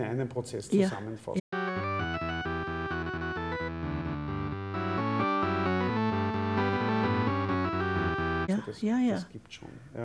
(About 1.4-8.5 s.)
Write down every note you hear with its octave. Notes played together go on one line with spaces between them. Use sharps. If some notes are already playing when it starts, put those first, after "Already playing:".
F#3 G4
C#5
G2
D5
E2 F#5
E5
E2
F#5
E2 G4
E2
E2 F#4
F#4
E2
F#4
E2 A4
B4
E2
D2
D2
G2
G2
F#3 E4
A2 C#4
G3 D4
F#2 E4
F#3 C#4
B3
A2
A3
G2
G2
G3 B3
B3
A2
A3
G2 B3
G2 C#4
F#2 C#4
E4
F#2
G4
E2
E2